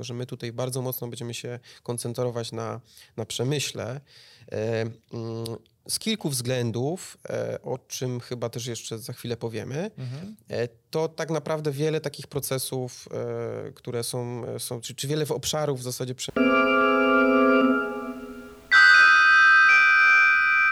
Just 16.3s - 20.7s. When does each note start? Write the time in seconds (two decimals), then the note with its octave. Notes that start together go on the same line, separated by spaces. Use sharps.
16.36 B3 C4 G#4 E5 D6 F6
18.72 D#6 E6 F#6 G6 B6
18.94 G6 D#7
19.69 D7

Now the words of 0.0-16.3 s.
że my tutaj bardzo mocno będziemy się koncentrować na, na przemyśle, e, mm, z kilku względów, e, o czym chyba też jeszcze za chwilę powiemy, Mhm. E, to tak naprawdę wiele takich procesów, e, które są, są czy, czy wiele obszarów w zasadzie